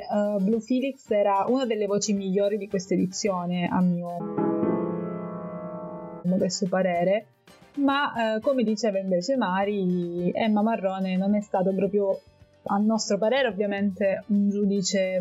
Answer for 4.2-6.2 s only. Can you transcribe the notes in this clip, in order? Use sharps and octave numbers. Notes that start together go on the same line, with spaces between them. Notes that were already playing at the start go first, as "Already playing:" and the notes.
Already playing: E3 G#3
E3 G#3
F3 A3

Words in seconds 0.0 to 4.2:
eh, Blue Felix era una delle voci migliori di questa edizione, a mio